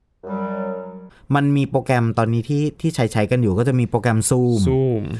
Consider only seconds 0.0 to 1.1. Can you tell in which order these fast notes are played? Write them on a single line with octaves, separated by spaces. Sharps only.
F#2 G3 F#3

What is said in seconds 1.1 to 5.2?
มันมีโปรแกรมตอนนี้ที่ที่ใช้ใช้กันอยู่ก็จะมีโปรแกรม Zoom Zoom